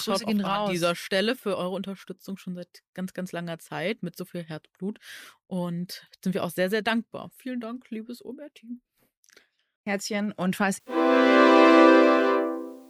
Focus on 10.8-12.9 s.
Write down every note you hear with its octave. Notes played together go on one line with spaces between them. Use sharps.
C4 E4 G4 B4 C5 D5